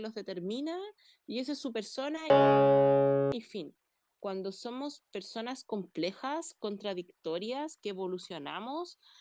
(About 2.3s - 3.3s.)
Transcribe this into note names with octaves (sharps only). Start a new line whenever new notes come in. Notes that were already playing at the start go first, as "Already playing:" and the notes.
Already playing: C#3 G#3 C#4 F#5